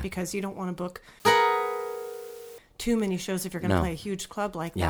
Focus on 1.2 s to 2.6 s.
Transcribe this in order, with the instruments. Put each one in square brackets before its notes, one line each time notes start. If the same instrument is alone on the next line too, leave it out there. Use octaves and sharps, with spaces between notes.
[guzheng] G#4 A#4 B4 F#5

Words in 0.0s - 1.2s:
because you don't want to book